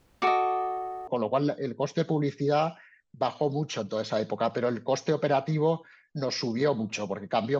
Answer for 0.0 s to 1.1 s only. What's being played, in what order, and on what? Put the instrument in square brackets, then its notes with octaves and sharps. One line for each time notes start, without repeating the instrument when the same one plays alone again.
[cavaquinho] F#4 A4 D#5 D6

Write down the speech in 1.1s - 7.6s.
Con lo cual el coste de publicidad bajó mucho en toda esa época, pero el coste operativo nos subió mucho porque cambió